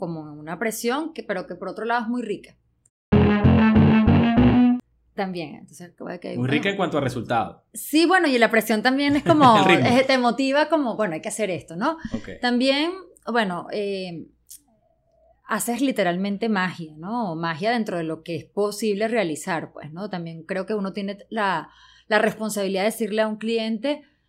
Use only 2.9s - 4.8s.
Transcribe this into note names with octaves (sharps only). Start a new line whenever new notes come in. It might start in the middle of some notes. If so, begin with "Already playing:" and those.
F2 C3 G#3
F2 C3 A3
F#2 D3 A3
F#2 D3 A#3
C2 A#2 B3
B3